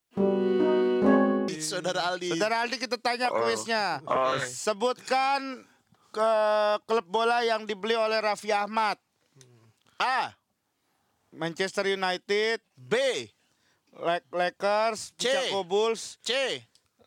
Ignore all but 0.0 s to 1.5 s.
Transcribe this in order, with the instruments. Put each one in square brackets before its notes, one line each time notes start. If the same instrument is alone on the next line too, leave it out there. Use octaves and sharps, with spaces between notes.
[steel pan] G3 [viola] B3 F#4
[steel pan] D#4
G#3 C4 C#5